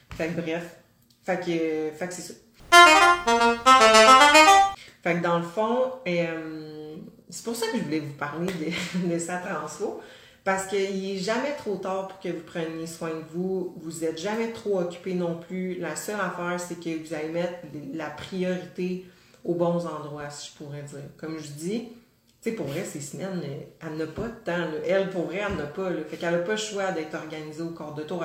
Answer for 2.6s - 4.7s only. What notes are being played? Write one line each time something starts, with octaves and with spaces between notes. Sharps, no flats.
F4
D#4
G4
F4
A#3
A#3
C4
A3
A3
C4
D4
D#4
G4